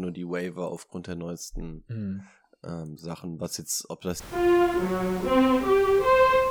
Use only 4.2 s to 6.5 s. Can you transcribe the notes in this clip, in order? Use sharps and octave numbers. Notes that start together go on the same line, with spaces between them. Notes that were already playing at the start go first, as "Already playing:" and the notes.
F4
F#3
C4
G4
C5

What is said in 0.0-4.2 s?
nur die Waiver aufgrund der neuesten Mhm. ähm, Sachen. Was jetzt, ob das